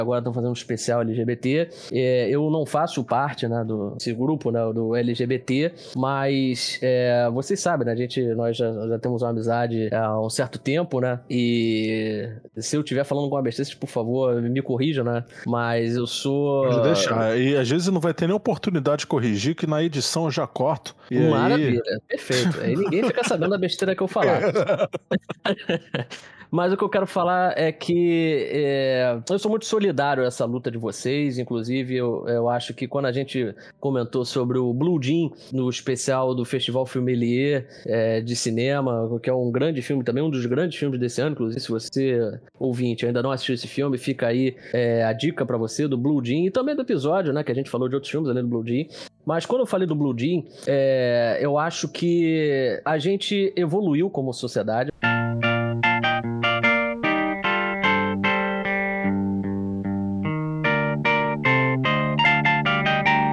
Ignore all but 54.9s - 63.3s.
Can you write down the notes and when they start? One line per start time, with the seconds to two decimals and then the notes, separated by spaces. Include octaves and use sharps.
55.03 A#2 F5 A5
55.43 A#2 D5 F5
55.83 A#2 F5 A5
56.04 D#5 G5
56.24 A#2
56.43 D5 F5
56.63 A#3 D5 F5
57.04 G3 D#4 G4
57.44 G3 F4 A4
57.84 G2 A4 C5
58.24 G3 A4 C5
58.65 G3
59.04 G2
59.44 G2
59.85 G2
60.25 D#3
60.64 D2 A#4 D5
61.05 D2 A#4 D5
61.45 C3 A4 C5
61.85 D2 C5 D#5
62.19 A#5
62.25 D2 F5 A5
62.45 F5 A5
62.65 G3 D5 F5
62.86 D#5 G5
63.05 D2 G5 A#5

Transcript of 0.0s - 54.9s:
Agora estamos fazendo um especial LGBT. É, eu não faço parte, né? Do desse grupo, né? Do LGBT, mas é, vocês sabem, né? A gente, nós já, já temos uma amizade há um certo tempo, né? E se eu estiver falando com uma besteira por favor, me corrijam, né? Mas eu sou. E às vezes não vai ter nem oportunidade de corrigir, que na edição eu já corto. Maravilha, aí... perfeito. Aí ninguém fica sabendo da besteira que eu falar. Mas o que eu quero falar é que é, eu sou muito solidário essa luta de vocês. Inclusive, eu, eu acho que quando a gente comentou sobre o Blue Jean no especial do Festival Filmelier é, de cinema, que é um grande filme também, um dos grandes filmes desse ano. Inclusive, se você, ouvinte, ainda não assistiu esse filme, fica aí é, a dica para você do Blue Jean e também do episódio, né? Que a gente falou de outros filmes além do Blue Jean. Mas quando eu falei do Blue Jean, é, eu acho que a gente evoluiu como sociedade.